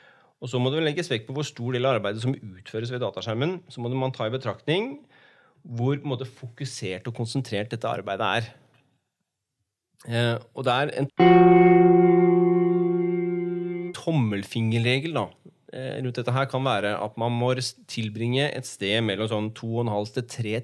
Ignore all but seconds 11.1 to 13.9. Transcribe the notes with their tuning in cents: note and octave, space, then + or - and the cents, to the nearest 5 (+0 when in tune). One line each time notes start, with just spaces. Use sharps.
F3 +0 F#4 +0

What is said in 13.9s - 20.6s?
tommelfingerregel da, eh, rundt dette her kan være at man må tilbringe et sted mellom sånn to og en halv til tre